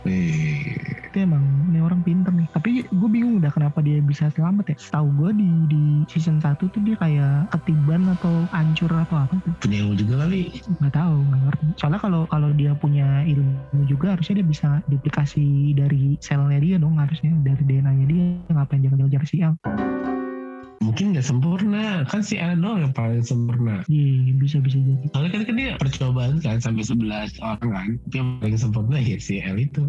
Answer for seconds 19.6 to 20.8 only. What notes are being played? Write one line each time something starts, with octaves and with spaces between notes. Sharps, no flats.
D#1 C#2 F#6
C4 D4 F#4 G4
C4 F#4 G4